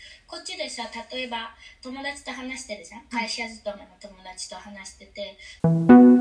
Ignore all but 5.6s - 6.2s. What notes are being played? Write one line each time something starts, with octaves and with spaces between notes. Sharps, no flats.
E3
B3 F#4